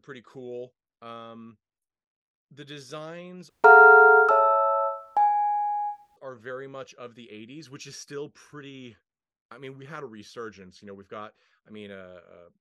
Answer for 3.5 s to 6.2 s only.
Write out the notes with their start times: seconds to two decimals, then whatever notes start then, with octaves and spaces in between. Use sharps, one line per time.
3.64 G#4 A4 F5 F#5 A#5 F6
4.29 C#5 E5 A5 E6
5.17 G#5